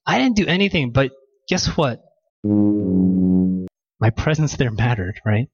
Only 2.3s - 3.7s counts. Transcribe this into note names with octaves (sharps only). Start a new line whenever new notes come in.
G#2
F#2
F#2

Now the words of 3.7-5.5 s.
My presence there mattered, right?